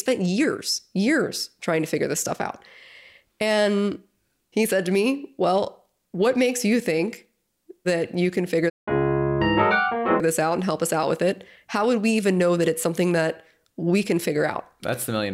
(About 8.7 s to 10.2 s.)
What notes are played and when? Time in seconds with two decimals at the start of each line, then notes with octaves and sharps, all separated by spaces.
8.87 C#2 C#3 G#3
9.40 G#2 E3 A#5
9.57 F#3 G#3 A4 A#4 D#5
9.71 F#5 G5 D6 F6
9.91 A#3
10.05 E3 F#3 G#3 B3 C4 F#4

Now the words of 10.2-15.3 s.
this out and help us out with it? How would we even know that it's something that we can figure out? That's the million